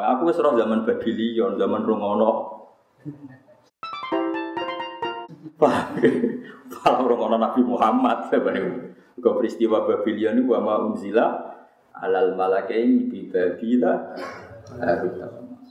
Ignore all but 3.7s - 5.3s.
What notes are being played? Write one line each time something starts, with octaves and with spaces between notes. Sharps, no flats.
E6
D6
C6
E4 G4 C5 A#5
A5
F4 C5 A#5
C6
A#5
F4 A#4 A#5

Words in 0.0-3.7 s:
Aku wis zaman Babylon, zaman Rungono.